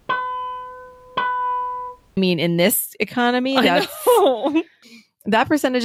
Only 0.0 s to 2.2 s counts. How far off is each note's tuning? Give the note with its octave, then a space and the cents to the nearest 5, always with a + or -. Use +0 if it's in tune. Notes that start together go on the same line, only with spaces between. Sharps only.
B4 +35
B4 +15